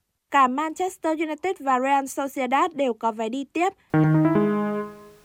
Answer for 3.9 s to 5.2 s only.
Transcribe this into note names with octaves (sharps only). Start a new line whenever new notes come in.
D#3
D#3
D#4
E4
G#3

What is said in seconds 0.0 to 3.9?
Cả Manchester United và Real Sociedad đều có vé đi tiếp,